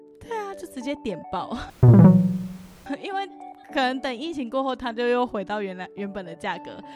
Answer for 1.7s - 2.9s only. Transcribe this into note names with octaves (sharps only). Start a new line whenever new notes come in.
B2
A#2
G3
E3
F#3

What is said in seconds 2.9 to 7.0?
因为可能等疫情过后，它就又回到原来原本的价格，